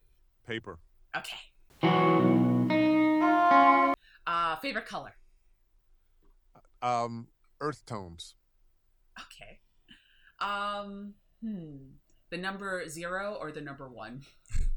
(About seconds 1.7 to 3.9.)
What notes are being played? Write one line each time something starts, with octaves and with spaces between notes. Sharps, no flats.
E3 F#3 F#4
B1
D#4
F4
C#4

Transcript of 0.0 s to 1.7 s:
Paper. Okay.